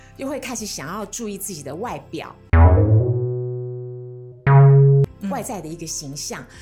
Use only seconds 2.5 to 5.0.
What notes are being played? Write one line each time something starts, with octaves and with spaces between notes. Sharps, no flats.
E2
F#2
G#2
A2
B2
C#3